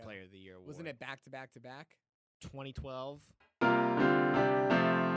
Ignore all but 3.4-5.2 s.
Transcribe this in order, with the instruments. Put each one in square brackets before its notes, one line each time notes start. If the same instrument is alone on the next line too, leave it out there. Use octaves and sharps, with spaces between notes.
[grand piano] C3 G3 A#3 F4 A#4
D3 G3 C4 F4
C3 G3 D4 G4
C3 F3 A3 C4